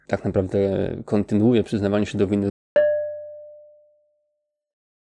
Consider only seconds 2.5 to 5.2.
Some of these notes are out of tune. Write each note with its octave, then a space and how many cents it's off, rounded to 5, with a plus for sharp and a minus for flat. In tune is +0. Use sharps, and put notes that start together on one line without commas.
D5 +25